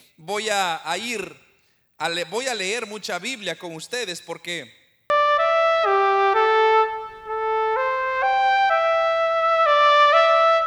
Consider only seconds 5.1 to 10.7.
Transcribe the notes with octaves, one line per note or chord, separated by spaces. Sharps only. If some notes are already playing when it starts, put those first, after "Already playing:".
Already playing: D5
E5
G4
A4
A4
C5
G5
E5
D5
E5